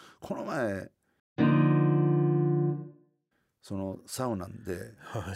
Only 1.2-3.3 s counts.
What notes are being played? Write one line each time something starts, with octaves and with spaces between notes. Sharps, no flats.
D3 F3 A#3 D#4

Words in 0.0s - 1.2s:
この前